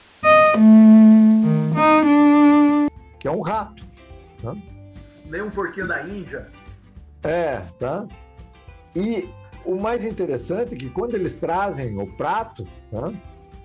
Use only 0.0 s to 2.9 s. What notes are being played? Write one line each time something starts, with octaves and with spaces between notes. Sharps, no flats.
D#5
A3
D#3
D#4
D4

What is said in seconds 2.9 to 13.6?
que é um rato. Né? Nem um porquinho da Índia. É, tá? E o mais interessante é que quando eles trazem o prato, né,